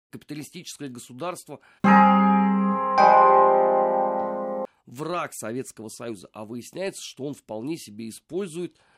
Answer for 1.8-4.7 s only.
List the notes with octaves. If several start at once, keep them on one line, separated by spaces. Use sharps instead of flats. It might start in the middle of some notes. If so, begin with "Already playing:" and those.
G3 C4 G#4 A#4
F3 G3 G#3 G5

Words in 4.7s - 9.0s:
враг Советского Союза. А выясняется, что он вполне себе использует